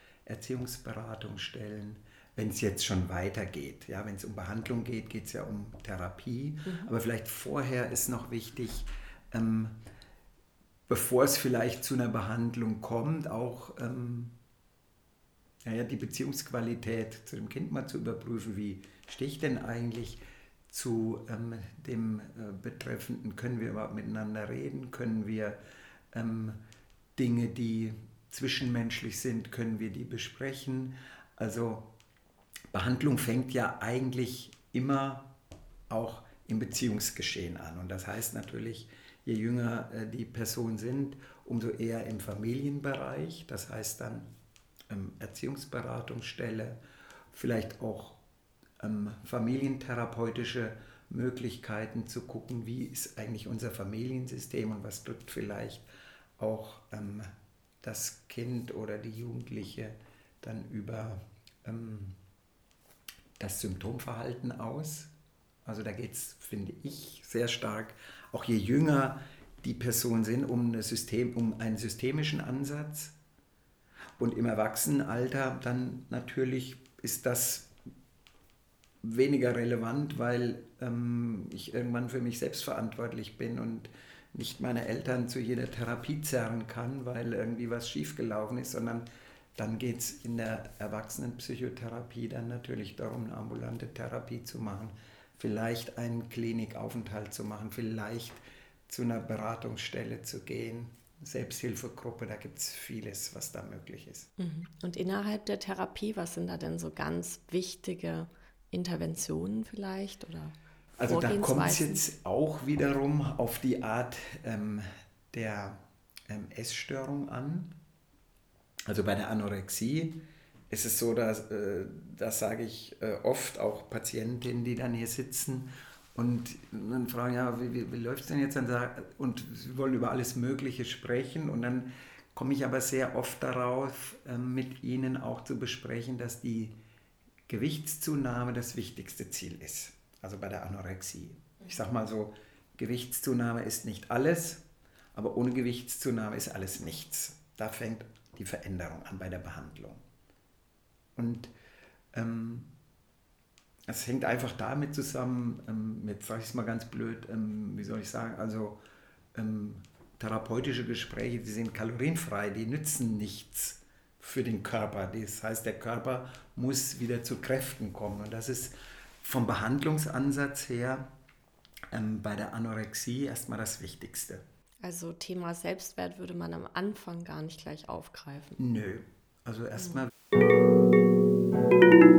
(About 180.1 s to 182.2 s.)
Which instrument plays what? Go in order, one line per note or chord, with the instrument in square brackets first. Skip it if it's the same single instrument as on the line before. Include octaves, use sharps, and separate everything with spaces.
[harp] A#2 F#3 B3 [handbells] G#4
[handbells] A4
G#4
G#4
[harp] B2 F#3 A3
[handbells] F#4
F4
E4
D#4